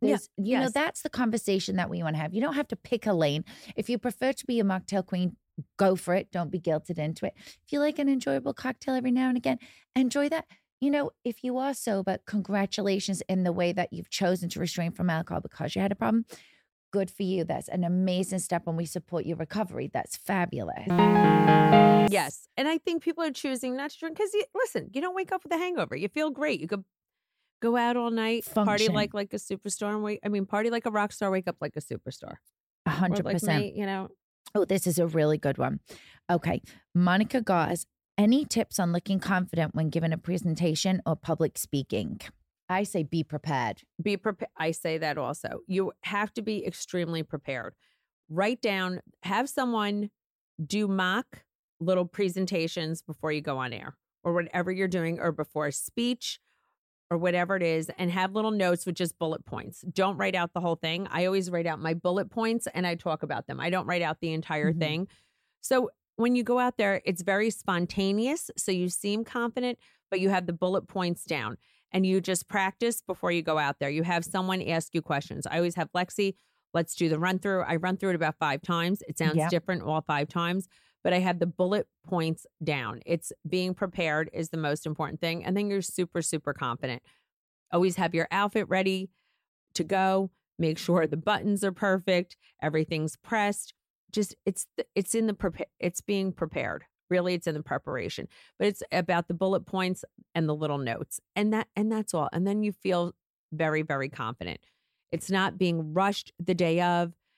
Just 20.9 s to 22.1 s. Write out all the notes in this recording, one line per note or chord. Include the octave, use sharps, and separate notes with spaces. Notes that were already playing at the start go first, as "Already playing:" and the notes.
Already playing: F3
G#3 A#5
G#5
D#3
D#3 G#5
G#3 F5